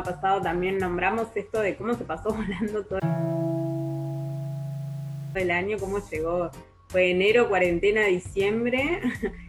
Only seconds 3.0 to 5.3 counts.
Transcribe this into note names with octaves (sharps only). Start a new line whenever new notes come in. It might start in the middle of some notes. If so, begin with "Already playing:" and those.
C#3 E3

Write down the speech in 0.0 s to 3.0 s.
pasado también nombramos esto de cómo se pasó volando todo